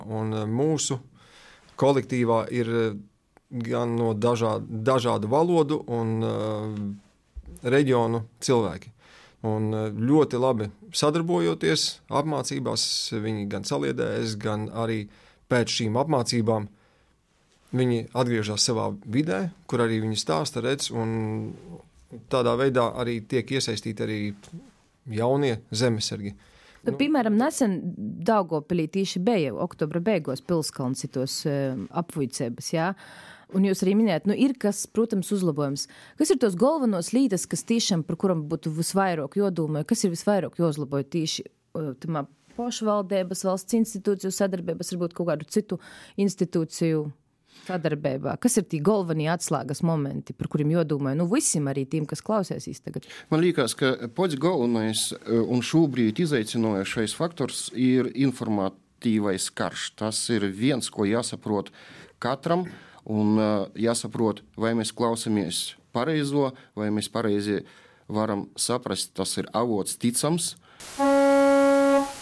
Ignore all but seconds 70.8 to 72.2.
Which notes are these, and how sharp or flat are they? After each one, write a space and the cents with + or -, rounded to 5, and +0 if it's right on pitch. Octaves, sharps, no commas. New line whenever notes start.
C#4 +0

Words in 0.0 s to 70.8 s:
Un mūsu kolektīvā ir gan no dažādu, dažādu valodu un reģionu cilvēki. Un ļoti labi sadarbojoties apmācībās, viņi gan saliedējas, gan arī pēc šīm apmācībām viņi atgriežas savā vidē, kur arī viņi stāsta, redz, un tādā veidā arī tiek iesaistīti arī jaunie zemesargi. Nu, nu, piemēram, nesen Daugopilī tieši bija oktobra beigās pilskalns tos uh, apvuicības, jā. Un jūs arī minējāt, nu ir kas, protams, uzlabojums. Kas ir tos galvenos lītas, kas tiešām, par kuram būtu visvairāk jodomē, kas ir visvairāk jozlaboja tieši uh, tamā pašvaldības, valsts institūciju sadarbības, varbūt kaut kādu citu institūciju sadarbībā? Kas ir tie galvenie atslēgas momenti, par kuriem jodomāju nu, visiem, arī tiem, kas klausēsīs tagad? Man liekas, ka pats galvenais eh, un šobrīd izaicinošais faktors ir informatīvais karš. Tas ir viens, ko jāsaprot katram, un jāsaprot, vai mēs klausāmies pareizo, vai mēs pareizi varam saprast, tas ir avots ticams